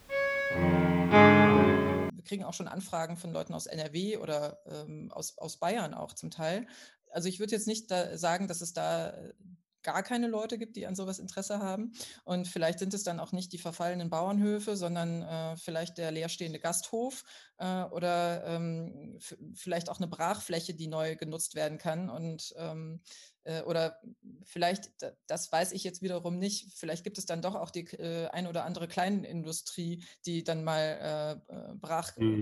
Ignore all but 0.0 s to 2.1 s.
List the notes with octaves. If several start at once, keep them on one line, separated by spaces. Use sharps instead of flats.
C#5
F2 D#3
G#2 D3 G#3
F#2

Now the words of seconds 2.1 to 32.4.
Wir kriegen auch schon Anfragen von Leuten aus NRW oder ähm, aus, aus Bayern auch zum Teil. Also ich würde jetzt nicht da sagen, dass es da gar keine Leute gibt, die an sowas Interesse haben. Und vielleicht sind es dann auch nicht die verfallenen Bauernhöfe, sondern äh, vielleicht der leerstehende Gasthof äh, oder ähm, vielleicht auch eine Brachfläche, die neu genutzt werden kann. Und ähm, äh, oder vielleicht, das weiß ich jetzt wiederum nicht, vielleicht gibt es dann doch auch die äh, ein oder andere Kleinindustrie, die dann mal äh, äh, brach, mhm.